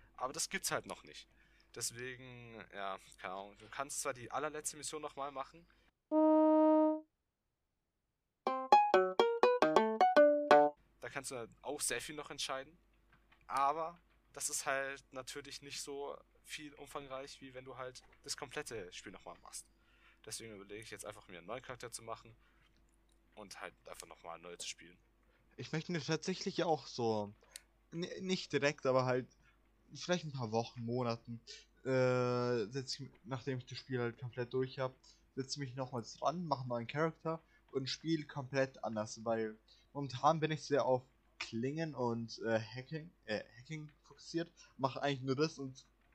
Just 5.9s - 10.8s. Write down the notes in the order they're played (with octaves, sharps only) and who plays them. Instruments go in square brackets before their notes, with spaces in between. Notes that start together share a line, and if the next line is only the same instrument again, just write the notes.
[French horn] D#4
[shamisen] C4
G#5
F#3
A#4
B4
D#3
A3
F#5
D4
D3